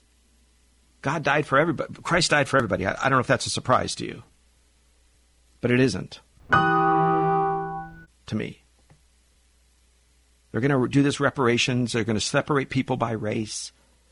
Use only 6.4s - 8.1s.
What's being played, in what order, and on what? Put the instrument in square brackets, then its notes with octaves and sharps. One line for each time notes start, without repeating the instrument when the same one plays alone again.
[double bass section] E3 [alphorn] G4 [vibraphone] G5 B5 C#6 [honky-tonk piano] D#6 F#6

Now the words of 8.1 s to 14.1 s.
to me. They're going to do this reparations. They're going to separate people by race